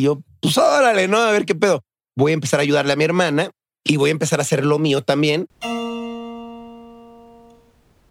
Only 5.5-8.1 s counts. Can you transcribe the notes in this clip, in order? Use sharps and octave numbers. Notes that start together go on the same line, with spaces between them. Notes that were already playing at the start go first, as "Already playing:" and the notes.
A#3 E5 F5 C6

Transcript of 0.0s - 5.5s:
Yo, pues órale, no, a ver qué pedo. Voy a empezar a ayudarle a mi hermana y voy a empezar a hacer lo mío también